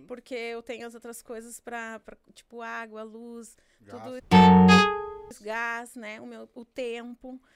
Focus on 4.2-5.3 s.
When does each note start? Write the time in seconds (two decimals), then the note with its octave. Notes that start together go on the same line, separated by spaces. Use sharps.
4.31 F#2 F#3 A4
4.69 G#4